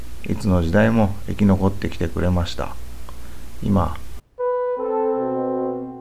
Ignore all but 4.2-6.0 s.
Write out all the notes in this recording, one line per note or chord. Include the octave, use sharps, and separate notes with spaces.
B4
C4 A4
B2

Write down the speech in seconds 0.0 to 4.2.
いつの時代も生き残ってきてくれました。今